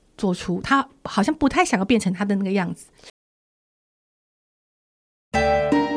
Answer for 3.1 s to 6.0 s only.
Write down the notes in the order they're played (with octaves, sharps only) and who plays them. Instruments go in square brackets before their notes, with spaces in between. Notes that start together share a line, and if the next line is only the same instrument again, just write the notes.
[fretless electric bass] D2 [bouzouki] D3 E5 G5
[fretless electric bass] D4 [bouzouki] A#4